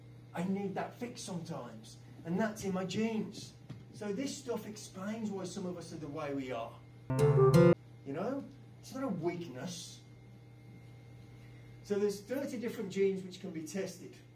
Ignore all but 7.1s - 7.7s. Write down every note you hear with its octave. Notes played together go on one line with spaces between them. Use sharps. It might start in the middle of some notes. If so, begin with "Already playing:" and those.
Already playing: C3
D2 A4
G4
F3 B4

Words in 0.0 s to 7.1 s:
I need that fix sometimes. And that's in my genes. So this stuff explains why some of us are the way we are.